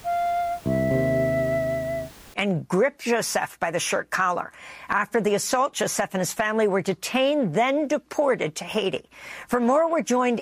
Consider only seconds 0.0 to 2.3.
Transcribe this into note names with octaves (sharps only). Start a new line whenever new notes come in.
F5
C2 E5
D#2 C3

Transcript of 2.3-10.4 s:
and gripped Joseph by the shirt collar. After the assault, Joseph and his family were detained, then deported to Haiti. For more, we're joined